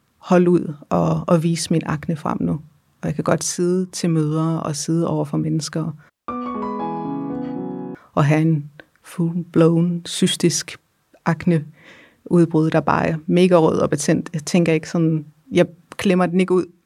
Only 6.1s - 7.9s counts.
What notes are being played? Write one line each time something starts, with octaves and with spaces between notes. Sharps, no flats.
B3 D6
C#6
G#3
B5
E3 G#5
C#3
B3
F#3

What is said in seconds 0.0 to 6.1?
holde ud og, og vise min akne frem nu. Og jeg kan godt sidde til møder og sidde over for mennesker